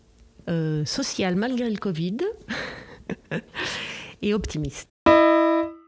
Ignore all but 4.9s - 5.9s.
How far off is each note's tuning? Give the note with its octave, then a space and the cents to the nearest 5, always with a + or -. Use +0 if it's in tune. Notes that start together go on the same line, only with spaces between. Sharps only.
E4 +0 D#5 -30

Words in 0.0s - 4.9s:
euh, social malgré le Covid et optimiste.